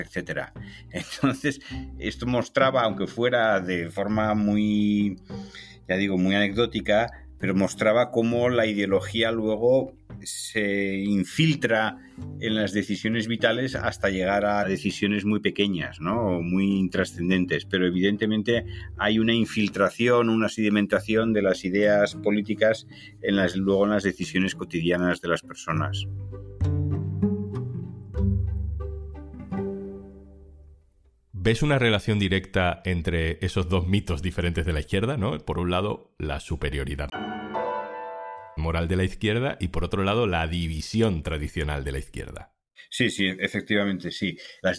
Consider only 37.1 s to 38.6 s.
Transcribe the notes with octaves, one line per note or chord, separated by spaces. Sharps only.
D2 G#2 F#5 F6 F#6 F#7
B4 C5 D5 E5 A5 B5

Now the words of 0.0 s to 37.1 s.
etc. Entonces, esto mostraba, aunque fuera de forma muy, ya digo, muy anecdótica, pero mostraba cómo la ideología luego se infiltra en las decisiones vitales hasta llegar a decisiones muy pequeñas, ¿no? muy intrascendentes, pero evidentemente hay una infiltración, una sedimentación de las ideas políticas luego en las decisiones cotidianas de las personas. ¿Ves una relación directa entre esos dos mitos diferentes de la izquierda, ¿no? Por un lado, la superioridad